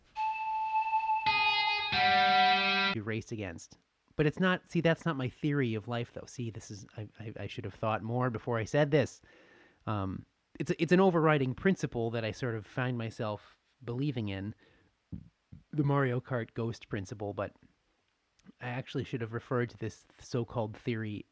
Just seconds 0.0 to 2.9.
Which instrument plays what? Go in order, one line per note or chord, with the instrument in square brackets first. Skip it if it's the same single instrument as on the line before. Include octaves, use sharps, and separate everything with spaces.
[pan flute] A5
[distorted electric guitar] G#4
[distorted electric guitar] G3 [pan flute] F#5